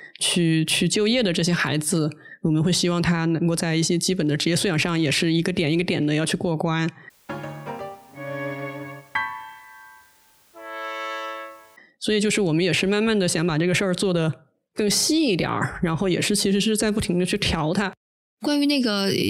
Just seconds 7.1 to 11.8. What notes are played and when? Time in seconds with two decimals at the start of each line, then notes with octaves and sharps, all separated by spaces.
7.29 D2 G#2 F4 C#5 F5 F6
7.43 D2 D#4 C#5
7.66 G3 A#3 C4 A#5
7.79 G4 D5
8.14 C#3 D4 C#5
9.15 A5 B5 C#6 G6 B6
10.56 E4 A4 C#5